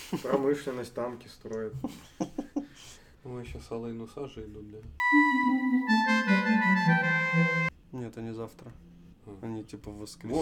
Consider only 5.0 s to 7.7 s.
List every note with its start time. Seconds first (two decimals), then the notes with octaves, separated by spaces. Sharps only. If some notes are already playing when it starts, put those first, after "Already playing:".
Already playing: B5
5.12 D4
5.31 C4
5.45 B3
5.50 C4
5.69 B3
5.88 A3 A5
6.07 A3 C5
6.27 G3 B4
6.45 A3 A5
6.61 F#3 B5
6.75 A5
6.85 E3
6.89 G5
7.03 C5
7.32 E3